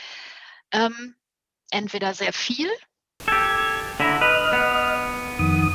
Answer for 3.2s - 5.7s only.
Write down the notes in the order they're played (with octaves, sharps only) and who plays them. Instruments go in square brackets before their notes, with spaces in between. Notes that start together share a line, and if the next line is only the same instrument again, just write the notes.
[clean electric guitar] G4 A4 [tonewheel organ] G#6
[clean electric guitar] D3 E4 [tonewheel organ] A#5 B5
[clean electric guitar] B4 [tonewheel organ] D#5 F6
[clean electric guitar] B3
[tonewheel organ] F2 D#3 D#6